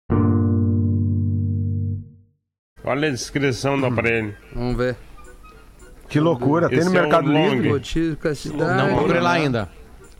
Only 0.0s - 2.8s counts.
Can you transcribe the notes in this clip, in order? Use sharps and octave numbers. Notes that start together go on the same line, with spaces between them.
G1 A#2 D3